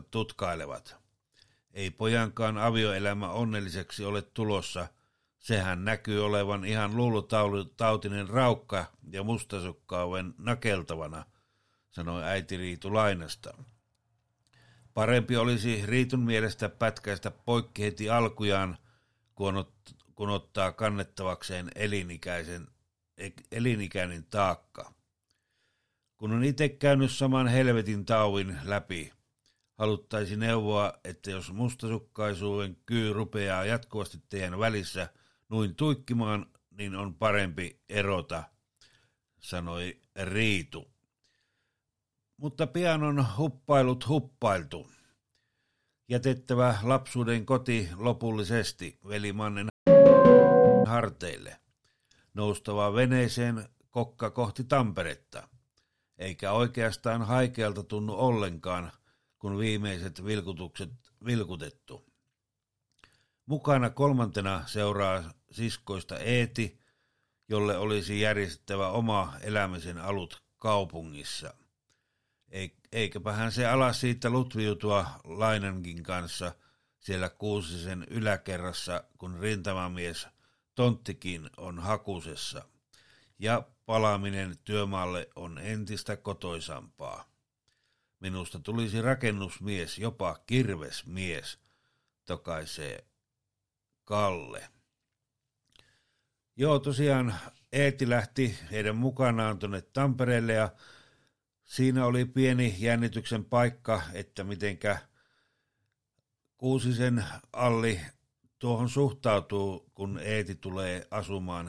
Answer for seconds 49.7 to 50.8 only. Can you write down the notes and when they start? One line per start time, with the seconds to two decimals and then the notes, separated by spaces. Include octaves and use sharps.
49.87 C#3 E3 G3 A#3 C#4 C#5
50.06 C4 C5
50.25 C#3 E3 G#3 B3 B4
50.64 B2 G3 A#3